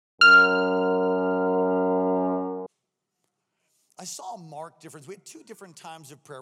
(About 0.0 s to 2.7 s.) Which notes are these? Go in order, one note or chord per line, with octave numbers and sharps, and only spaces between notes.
F#2 F6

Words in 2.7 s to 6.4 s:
I saw a marked difference. We had two different times of prayer.